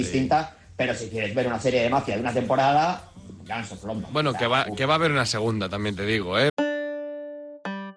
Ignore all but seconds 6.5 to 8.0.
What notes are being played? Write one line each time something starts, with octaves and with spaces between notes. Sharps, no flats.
D4
G3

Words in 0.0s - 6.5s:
distinta, pero si quieres ver una serie de mafia de una temporada, Guns of London. Bueno, que va, que va a haber una segunda, también te digo, ¿eh?